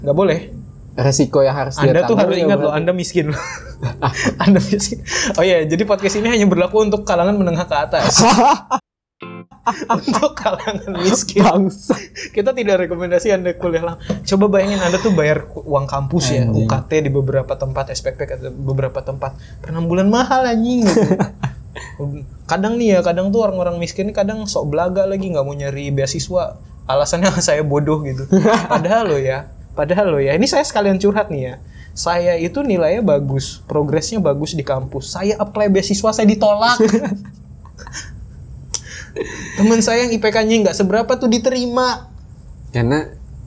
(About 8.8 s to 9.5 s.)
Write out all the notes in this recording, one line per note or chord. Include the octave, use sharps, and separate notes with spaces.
A2 F3 C4 F4 A4